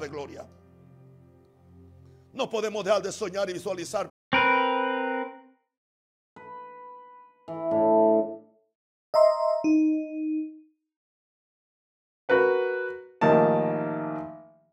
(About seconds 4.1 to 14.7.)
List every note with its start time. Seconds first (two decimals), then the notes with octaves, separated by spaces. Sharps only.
4.33 C4 A#4 B4
6.36 B4
7.48 E3
7.71 A2 D4 E4
9.14 D#5 E5 A#5 C6
9.64 D#4
12.29 F#4 A#4 B4 F#5
13.21 A1 D#3 F3 A#3 D#4 A5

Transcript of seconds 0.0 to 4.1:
de gloria. No podemos dejar de soñar y visualizar